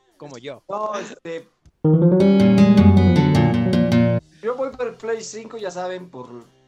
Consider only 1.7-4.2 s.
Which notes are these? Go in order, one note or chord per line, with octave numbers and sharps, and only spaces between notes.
D#3
E3
F3
F#3
G3 C#4
A#2
G#3
F#2
F#3 B3
F3
D3 F#3
A#2
A#2
F#3
A#2 F3
A#2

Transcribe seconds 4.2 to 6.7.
yo voy por el Play 5, ya saben, por